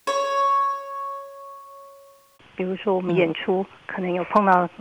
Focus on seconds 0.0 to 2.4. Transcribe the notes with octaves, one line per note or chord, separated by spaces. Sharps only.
C#5